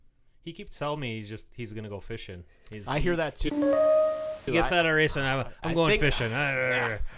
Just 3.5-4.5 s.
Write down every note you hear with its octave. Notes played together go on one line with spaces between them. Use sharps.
D4
C#5
D#5